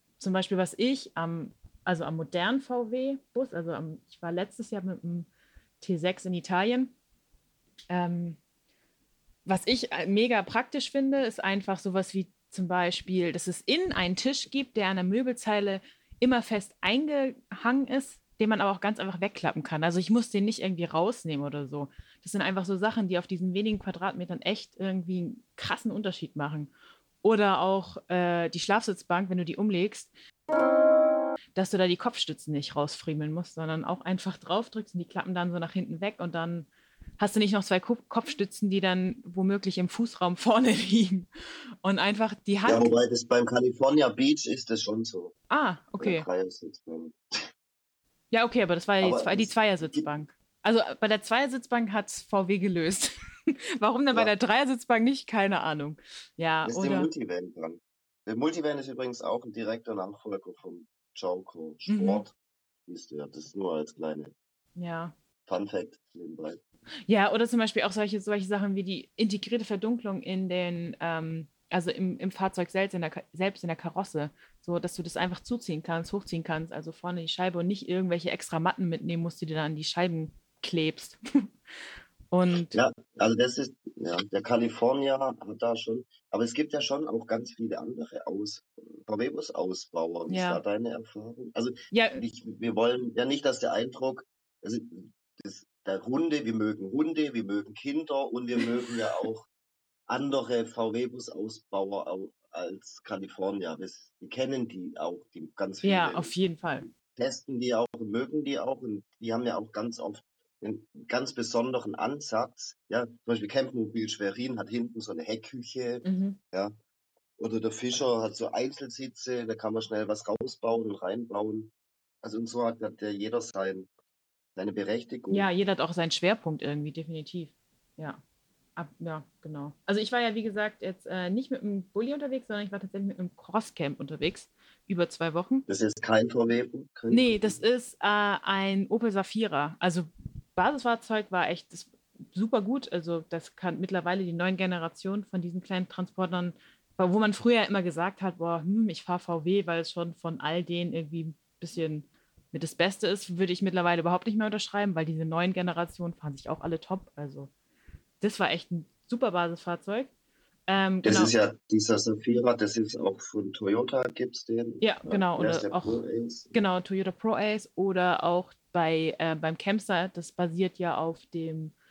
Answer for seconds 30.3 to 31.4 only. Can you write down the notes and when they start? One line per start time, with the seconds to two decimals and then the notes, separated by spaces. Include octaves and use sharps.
30.49 D#4
30.52 C#4
30.56 E4
30.59 C4